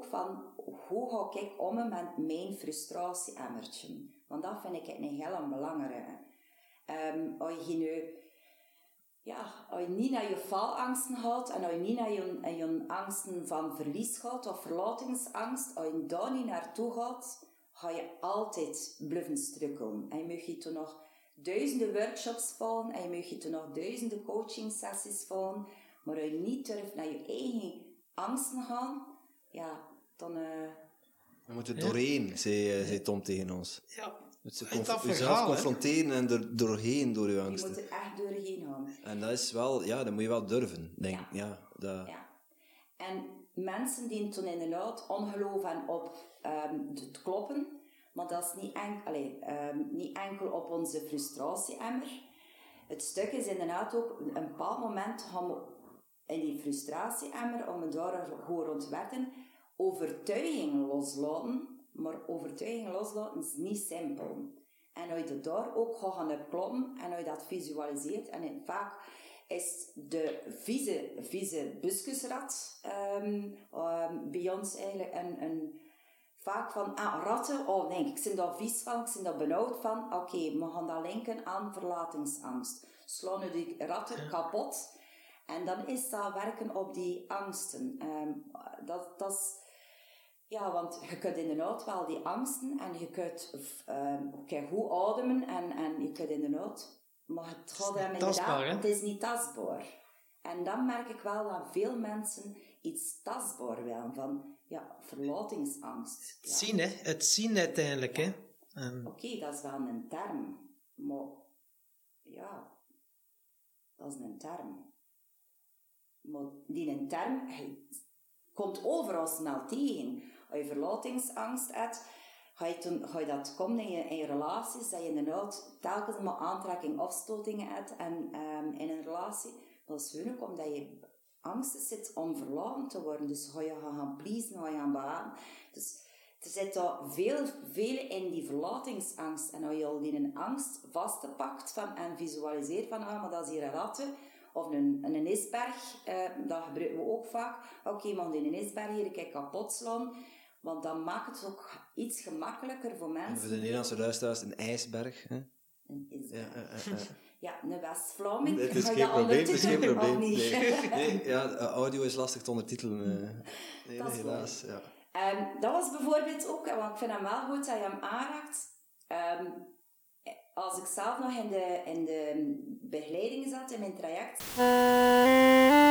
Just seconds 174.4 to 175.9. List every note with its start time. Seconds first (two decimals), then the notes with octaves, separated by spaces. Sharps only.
174.59 B3
175.25 C4
175.70 D4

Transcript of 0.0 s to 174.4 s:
van, hoe ga ik om met mijn frustratie-emmertje? Want dat vind ik een heel belangrijk. Um, als je nu, ja, als je niet naar je falangsten gaat en als je niet naar je, je angsten van verlies gaat of verlatingsangst, als je daar niet naartoe gaat, ga je altijd blijven strukkelen. En je mag je toen nog duizenden workshops volgen en je mag je toen nog duizenden coaching sessies volgen, maar als je niet durft naar je eigen angsten gaan, ja, dan... Uh, we moeten doorheen, zei, uh, zei Tom tegen ons. Ja, moet je jezelf confronteren en er doorheen door je angsten. Je moet er echt doorheen gaan. En dat is wel, ja, dat moet je wel durven, denk ik. Ja. dat... ja. En mensen die toen inderdaad ongeloven op um, het kloppen, maar dat is niet, enkel, um, niet enkel op onze frustratie-emmer. Het stuk is inderdaad ook, een bepaald moment in die frustratie-emmer, om het daar gewoon werken, overtuiging loslaten maar overtuiging loslaten is niet simpel. En als je daar ook gaan kloppen en je dat visualiseert, en vaak is de vieze, vieze buskusrat um, um, bij ons eigenlijk een, een vaak van ah, ratten, oh nee, ik ben daar vies van, ik ben daar benauwd van. Oké, we gaan dat linken aan verlatingsangst. Slaan die ratten kapot en dan is dat werken op die angsten. Um, dat, dat is ja, want je kunt inderdaad wel die angsten en je kunt um, goed ademen en, en je kunt inderdaad... Maar het gaat hem inderdaad... Het is niet tastbaar. En dan merk ik wel dat veel mensen iets tastbaar willen. Van, ja, verlatingsangst. Het zien, hè. Het zien uiteindelijk, hè. Oké, dat is wel een term. Maar, ja, dat is een term. Maar die een term komt overal snel tegen als je verlatingsangst hebt, ga je, toen, ga je dat komen in je, in relaties, dat je inderdaad telkens maar aantrekking, afstotingen hebt en, um, in een relatie. Dat is hun omdat je angst zit om verlaten te worden. Dus ga je gaan pleasen, ga je gaan behagen. Dus er zit daar veel, veel in die verlatingsangst. En als je al die een angst vastpakt van, en visualiseert van, ah, maar dat is hier een ratten, of een, een isberg, eh, dat gebruiken we ook vaak. Oké, okay, maar die een isberg hier, ik kapot slaan. Want dan maakt het ook iets gemakkelijker voor mensen. En voor de Nederlandse luisteraars, een ijsberg. Hè? Een ijsberg. Ja, uh, uh, ja een West-Vlaming. Het is geen probleem, het is geen probleem. Nee. nee. ja, audio is lastig te ondertitelen. Nee, dat helaas. Ja. Um, dat was bijvoorbeeld ook, want ik vind hem wel goed dat je hem aanraakt. Um, als ik zelf nog in de, in de begeleiding zat, in mijn traject